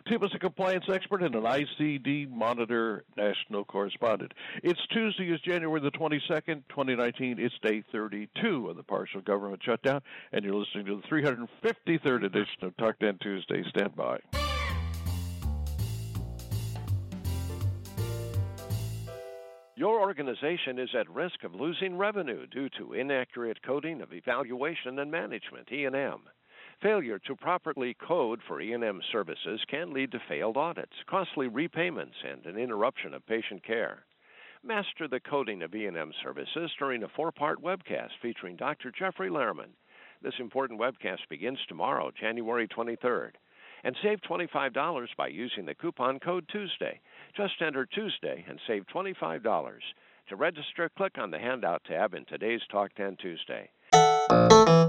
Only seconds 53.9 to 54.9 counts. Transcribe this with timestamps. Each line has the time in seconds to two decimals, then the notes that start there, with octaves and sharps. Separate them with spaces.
53.93 A4 E5 F#5
54.30 A#1
54.50 A3 A4 E5
54.67 E3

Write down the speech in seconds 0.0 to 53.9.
Tim is a compliance expert and an ICD Monitor national correspondent. It's Tuesday, is January the 22nd, 2019. It's day 32 of the partial government shutdown, and you're listening to the 353rd edition of Talk 10 Tuesday. Stand by. Your organization is at risk of losing revenue due to inaccurate coding of evaluation and management, E&M. Failure to properly code for E&M services can lead to failed audits, costly repayments, and an interruption of patient care. Master the coding of E&M services during a four-part webcast featuring Dr. Jeffrey Lehrman. This important webcast begins tomorrow, January 23rd. And save $25 by using the coupon code Tuesday. Just enter Tuesday and save $25. To register, click on the handout tab in today's Talk 10 Tuesday.